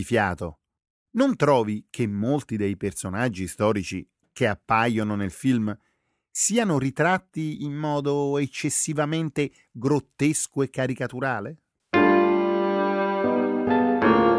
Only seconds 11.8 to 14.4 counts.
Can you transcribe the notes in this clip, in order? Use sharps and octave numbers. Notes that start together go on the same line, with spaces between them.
G3 A3 D4 F4 A4
B3 D#4
B3 G#4 F5 A5
D2 A2 A#3 C#4 F4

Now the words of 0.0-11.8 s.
fiato. Non trovi che molti dei personaggi storici che appaiono nel film siano ritratti in modo eccessivamente grottesco e caricaturale?